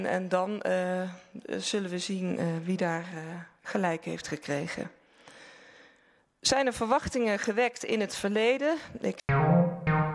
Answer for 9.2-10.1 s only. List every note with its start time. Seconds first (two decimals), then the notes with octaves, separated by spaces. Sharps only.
9.29 C#3
9.39 D#3
9.49 F3
9.87 D#3